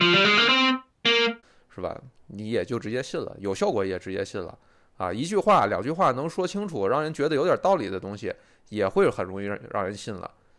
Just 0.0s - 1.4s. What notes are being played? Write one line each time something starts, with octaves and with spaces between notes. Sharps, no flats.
F3
G3
G#3
A#3
C4
A#3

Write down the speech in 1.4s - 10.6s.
是吧？你也就直接信了，有效果也直接信了啊。一句话、两句话能说清楚，让人觉得有点道理的东西，也会很容易让让人信了。